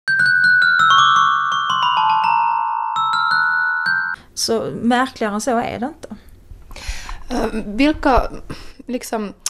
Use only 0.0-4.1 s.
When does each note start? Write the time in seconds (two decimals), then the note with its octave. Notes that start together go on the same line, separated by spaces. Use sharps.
0.08 G6
0.19 F#6
0.26 G6
0.44 F#6
0.62 F6
0.79 E6
0.90 C#6
0.98 D6
1.16 C#6
1.52 C#6
1.70 C6
1.83 B5
1.97 A5
2.10 A5
2.24 A#5
2.96 E6
3.13 F6
3.31 F#6
3.86 G6